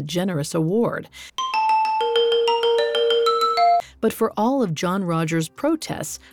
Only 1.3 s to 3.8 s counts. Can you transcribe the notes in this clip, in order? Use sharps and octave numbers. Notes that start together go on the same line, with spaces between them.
C6
A5
A5
A5
A#4
A#4
A#4
A#5
A#4
D5
A#4
A#4
E6
E6
F5